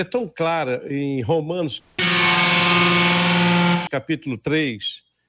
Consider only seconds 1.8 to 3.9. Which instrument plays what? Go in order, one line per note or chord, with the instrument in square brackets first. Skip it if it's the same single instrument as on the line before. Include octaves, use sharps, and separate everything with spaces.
[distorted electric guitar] F3 F#4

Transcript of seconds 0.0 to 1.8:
é tão clara em Romanos